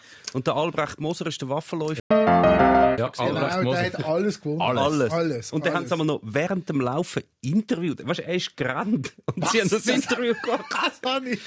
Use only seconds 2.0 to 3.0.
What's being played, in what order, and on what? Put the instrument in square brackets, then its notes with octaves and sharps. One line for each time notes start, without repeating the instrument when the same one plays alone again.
[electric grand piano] A3 D#5
F2 F5
C2 D#5
C3 F5
F5
D#5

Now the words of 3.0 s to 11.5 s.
Ja, gewesen. Albrecht Genau, Moser. der hat alles gewonnen. Alles. Alles. Und dann haben alles. sie aber noch während dem Laufen interviewt. Weißt du, er ist gerannt. Und sie haben das Interview gemacht. Das war nicht.